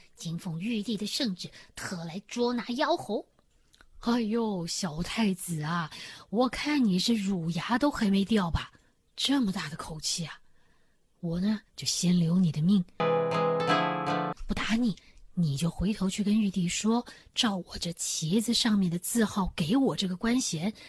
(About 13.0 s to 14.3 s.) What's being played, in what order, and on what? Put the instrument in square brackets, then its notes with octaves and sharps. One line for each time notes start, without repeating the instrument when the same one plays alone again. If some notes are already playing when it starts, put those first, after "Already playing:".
Already playing: [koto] C3 E3 G#3 B4 D5
C3 E3 G#3
A4
D3 F3 A3 E4 G#4
D3 F3 A3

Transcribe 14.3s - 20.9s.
不打你。你就回头去跟玉帝说，照我这旗子上面的字号给我这个官衔，